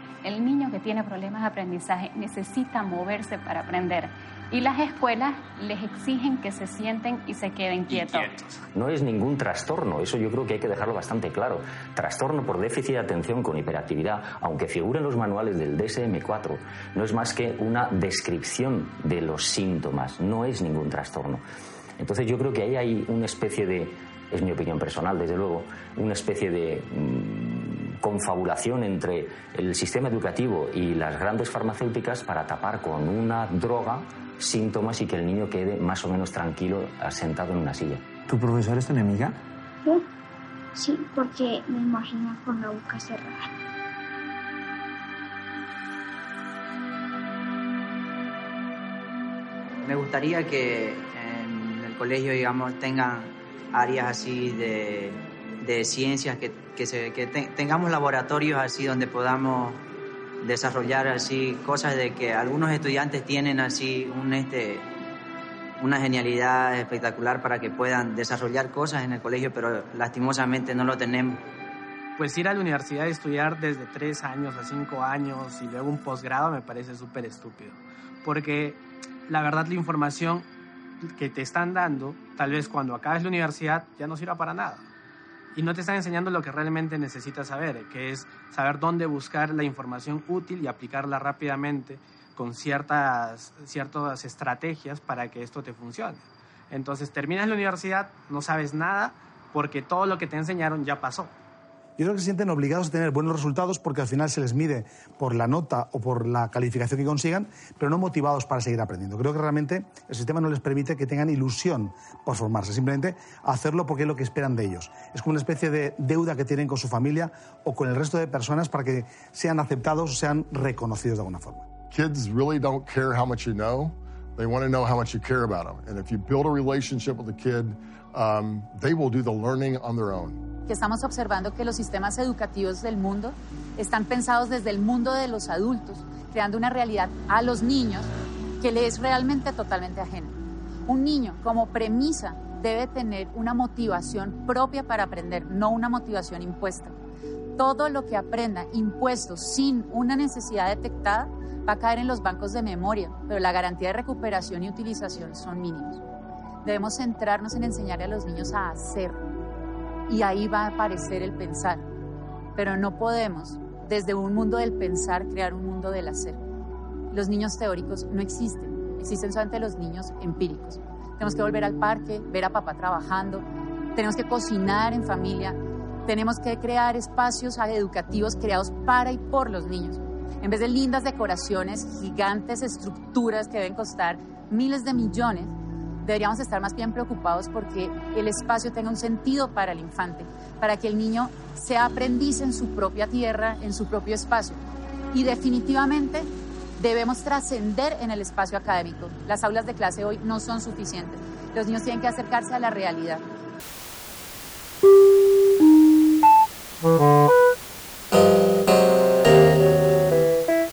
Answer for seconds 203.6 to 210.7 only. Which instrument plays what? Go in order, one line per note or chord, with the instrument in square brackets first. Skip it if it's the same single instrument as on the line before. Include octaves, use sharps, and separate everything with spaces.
[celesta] G4
D#4
A5
[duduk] E3
D3
B4
[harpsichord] G2 F3 D#4
[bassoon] C3 [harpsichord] F#3 G#3
[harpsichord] D#2 C3 A#5 [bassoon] A#3
[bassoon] F#3
E3
E4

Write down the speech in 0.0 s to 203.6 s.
El niño que tiene problemas de aprendizaje necesita moverse para aprender y las escuelas les exigen que se sienten y se queden quietos. No es ningún trastorno, eso yo creo que hay que dejarlo bastante claro. Trastorno por déficit de atención con hiperactividad, aunque figure en los manuales del DSM-4, no es más que una descripción de los síntomas, no es ningún trastorno. Entonces yo creo que ahí hay una especie de, es mi opinión personal desde luego, una especie de mm, confabulación entre el sistema educativo y las grandes farmacéuticas para tapar con una droga síntomas y que el niño quede más o menos tranquilo sentado en una silla. ¿Tu profesor es tu enemiga? ¿Sí? Sí, porque me imagino con la boca cerrada. Me gustaría que en el colegio, digamos, tengan áreas así de, de ciencias, que, que, tengamos laboratorios así donde podamos desarrollar así cosas de que algunos estudiantes tienen así un este una genialidad espectacular para que puedan desarrollar cosas en el colegio, pero lastimosamente no lo tenemos. Pues ir a la universidad y estudiar desde tres años a cinco años y luego un posgrado me parece súper estúpido. Porque la verdad la información que te están dando, tal vez cuando acabes la universidad ya no sirva para nada. Y no te están enseñando lo que realmente necesitas saber, que es saber dónde buscar la información útil y aplicarla rápidamente con ciertas, ciertas estrategias para que esto te funcione. Entonces terminas la universidad, no sabes nada, porque todo lo que te enseñaron ya pasó. Yo creo que se sienten obligados a tener buenos resultados porque al final se les mide por la nota o por la calificación que consigan, pero no motivados para seguir aprendiendo. Creo que realmente el sistema no les permite que tengan ilusión por formarse, simplemente hacerlo porque es lo que esperan de ellos. Es como una especie de deuda que tienen con su familia o con el resto de personas para que sean aceptados o sean reconocidos de alguna forma. Kids really don't care how much you know. They want to know how much you care about them. And if you build a relationship with a kid, um, they will do the learning on their own. estamos observando que los sistemas educativos del mundo están pensados desde el mundo de los adultos, creando una realidad a los niños que le es realmente totalmente ajena. Un niño, como premisa, debe tener una motivación propia para aprender, no una motivación impuesta. Todo lo que aprenda impuesto sin una necesidad detectada va a caer en los bancos de memoria, pero la garantía de recuperación y utilización son mínimos. Debemos centrarnos en enseñarle a los niños a hacer y ahí va a aparecer el pensar. Pero no podemos, desde un mundo del pensar, crear un mundo del hacer. Los niños teóricos no existen, existen solamente los niños empíricos. Tenemos que volver al parque, ver a papá trabajando, tenemos que cocinar en familia, tenemos que crear espacios educativos creados para y por los niños. En vez de lindas decoraciones, gigantes estructuras que deben costar miles de millones, deberíamos estar más bien preocupados porque el espacio tenga un sentido para el infante, para que el niño sea aprendiz en su propia tierra, en su propio espacio. Y definitivamente debemos trascender en el espacio académico. Las aulas de clase hoy no son suficientes. Los niños tienen que acercarse a la realidad.